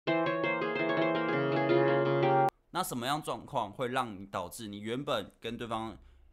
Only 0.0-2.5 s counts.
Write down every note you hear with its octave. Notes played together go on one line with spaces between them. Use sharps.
E3 C5
E3 C#5
A#3 C5
A#3 G#4
E3 C5
C#5
E3 C5
A#3 A#4
C#3 G#4
E3 G#4
C#3 F4
A#3
C#3
A#3 G4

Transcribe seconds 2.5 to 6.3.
那什么样状况会让你导致你原本跟对方